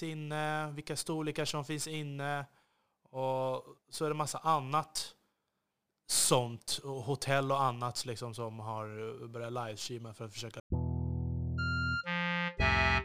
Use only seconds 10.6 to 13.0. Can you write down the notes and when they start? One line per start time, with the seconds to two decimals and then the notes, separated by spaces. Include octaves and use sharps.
10.72 E2 B2
11.58 F6
12.05 F3
12.59 C2 F2 A2 C3 E5 G#5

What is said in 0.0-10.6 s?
inne, vilka storlekar som finns inne. Och så är det massa annat sånt, och hotell och annat liksom, som har börjat livestreama för att försöka